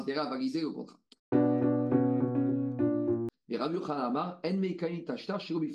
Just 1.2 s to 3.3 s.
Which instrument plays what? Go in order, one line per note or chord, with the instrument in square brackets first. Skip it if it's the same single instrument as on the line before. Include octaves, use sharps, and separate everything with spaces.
[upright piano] B2 D4
B2 D4
B2 C#4
B2
C#4
B2
A#2 D4
A#2